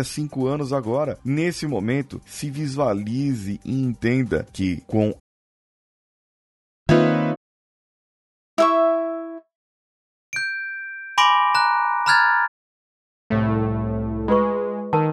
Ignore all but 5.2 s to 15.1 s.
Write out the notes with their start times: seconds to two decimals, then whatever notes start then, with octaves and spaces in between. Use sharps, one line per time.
6.89 D#3 A#3 C4 D#4 F4 B4 C#5 E5
8.58 E4 E5 C#6
10.33 G6 D7
11.18 G#5 B5 C6 D6 A#6 D7
11.55 A#5 F#6
12.06 A#5 B5 F6 F#6 G#6 A6
13.30 C2 A2 A3
14.28 G#3 F4 B4 C#6
14.93 D#3 A#4 A5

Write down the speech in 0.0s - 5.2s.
cinco anos agora, nesse momento, se visualize e entenda que com